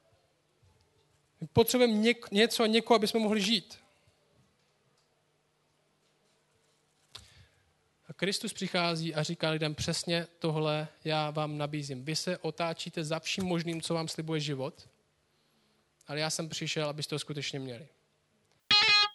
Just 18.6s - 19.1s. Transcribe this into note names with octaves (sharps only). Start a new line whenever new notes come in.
G#4
A4
G#4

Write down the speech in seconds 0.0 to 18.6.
My potřebujeme něk, něco a někoho, aby jsme mohli žít. A Kristus přichází a říká lidem přesně tohle já vám nabízím. Vy se otáčíte za vším možným, co vám slibuje život, ale já jsem přišel, abyste to skutečně měli.